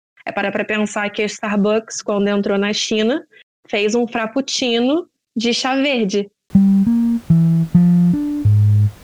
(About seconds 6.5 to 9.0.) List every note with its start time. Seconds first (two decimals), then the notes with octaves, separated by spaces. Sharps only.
6.55 G3
6.87 A#3
7.30 E3
7.75 F3
8.13 D4
8.45 G#2